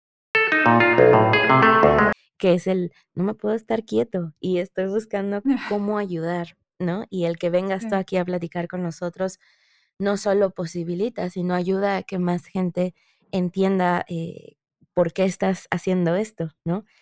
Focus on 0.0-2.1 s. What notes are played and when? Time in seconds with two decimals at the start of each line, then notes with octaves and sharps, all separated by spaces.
0.35 A4
0.52 D#4
0.66 A#2
0.80 F4
0.98 B1
1.13 A2
1.33 G#4
1.50 C3
1.62 A3
1.83 D2
1.98 G#3